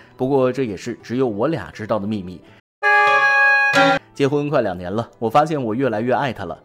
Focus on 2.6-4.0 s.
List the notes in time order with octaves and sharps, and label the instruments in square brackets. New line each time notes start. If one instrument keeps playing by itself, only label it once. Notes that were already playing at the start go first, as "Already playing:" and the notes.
[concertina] G#4 D5 G#5
[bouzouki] C#5
[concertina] G#5
[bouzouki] E3 C#4 G5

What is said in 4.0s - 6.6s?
结婚快两年了，我发现我越来越爱他了。